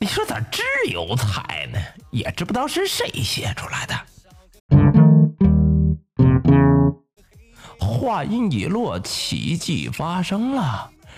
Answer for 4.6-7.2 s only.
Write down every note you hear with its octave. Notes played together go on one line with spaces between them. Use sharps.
F#1 C#2 G2 D3
D#3 F3 A3
D#2 G3
F1 A#1 C3
E2 C#3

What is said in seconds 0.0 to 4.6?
你说咋这有才呢？也知不道是谁写出来的。